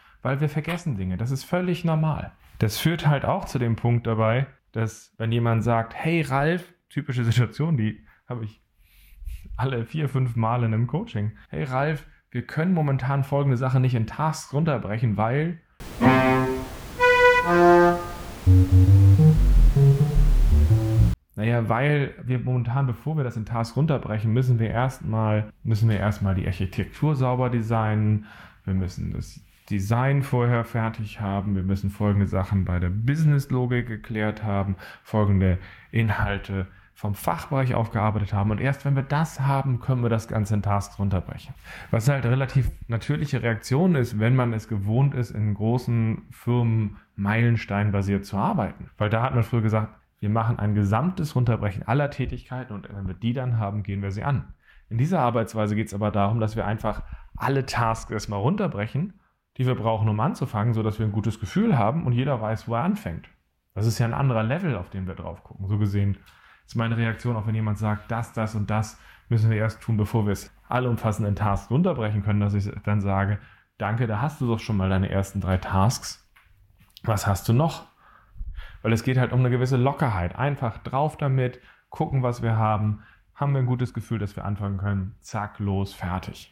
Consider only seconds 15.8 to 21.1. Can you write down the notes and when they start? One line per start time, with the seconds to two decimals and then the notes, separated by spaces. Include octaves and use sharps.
16.01 C3
17.00 B4
17.44 F3
18.46 F#2
18.71 F#2
18.87 G2
19.18 D#3
19.36 G1
19.55 E1
19.76 C#3
20.00 D3
20.15 D1
20.51 D2
20.70 A2
20.99 A#1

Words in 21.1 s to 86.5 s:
naja, weil wir momentan, bevor wir das in Tasks runterbrechen, müssen wir erstmal, müssen wir erstmal die Architektur sauber designen. Wir müssen das Design vorher fertig haben. Wir müssen folgende Sachen bei der Business-Logik geklärt haben, folgende Inhalte vom Fachbereich aufgearbeitet haben. Und erst wenn wir das haben, können wir das Ganze in Tasks runterbrechen. Was halt relativ natürliche Reaktion ist, wenn man es gewohnt ist, in großen Firmen meilensteinbasiert zu arbeiten. Weil da hat man früher gesagt, wir machen ein gesamtes Runterbrechen aller Tätigkeiten und wenn wir die dann haben, gehen wir sie an. In dieser Arbeitsweise geht es aber darum, dass wir einfach alle Tasks erstmal runterbrechen die wir brauchen, um anzufangen, sodass wir ein gutes Gefühl haben und jeder weiß, wo er anfängt. Das ist ja ein anderer Level, auf den wir drauf gucken. So gesehen ist meine Reaktion, auch wenn jemand sagt, das, das und das müssen wir erst tun, bevor wir es allumfassend in Tasks runterbrechen können, dass ich dann sage, danke, da hast du doch schon mal deine ersten drei Tasks. Was hast du noch? Weil es geht halt um eine gewisse Lockerheit. Einfach drauf damit, gucken, was wir haben, haben wir ein gutes Gefühl, dass wir anfangen können. Zack, los, fertig.